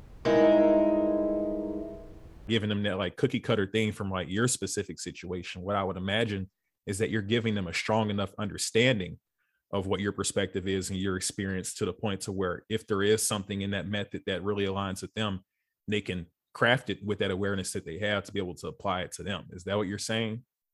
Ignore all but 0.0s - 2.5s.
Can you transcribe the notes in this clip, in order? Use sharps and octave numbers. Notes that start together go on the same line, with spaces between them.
G2 G#3 D#4 E4 A#4